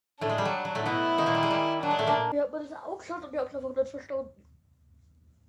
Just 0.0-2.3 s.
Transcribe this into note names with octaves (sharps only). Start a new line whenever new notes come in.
A2 A3 D4
G#3
G3
F#3
F#3
A2 A3
B2 B3 E4
D#3 D#4
A#2 A#3
G3
G#3
G3
F#3 D4
G#3
A2 A3
A#2 A#3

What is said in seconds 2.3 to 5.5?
ich hab mir das auch geschaut und ich hab's einfach nicht verstanden.